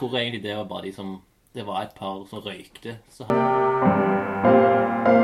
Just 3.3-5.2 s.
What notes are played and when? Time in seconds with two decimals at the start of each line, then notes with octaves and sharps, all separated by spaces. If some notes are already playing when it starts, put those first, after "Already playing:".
Already playing: C3 A#3 D5 G5
3.82 G2 G3 C4
4.44 A#2 G3 C4 C5 F5
5.05 A#2 A#3 C5 F5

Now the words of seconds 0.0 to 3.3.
tror egentlig det var bare de som Det var et par som røykte, som